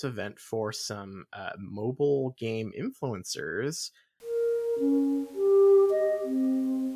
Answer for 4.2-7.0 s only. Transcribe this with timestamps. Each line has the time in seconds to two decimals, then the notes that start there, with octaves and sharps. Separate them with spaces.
4.21 A#4
4.79 C#4
5.35 G4
5.91 D#5
6.24 C4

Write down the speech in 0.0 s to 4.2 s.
event for some uh, mobile game influencers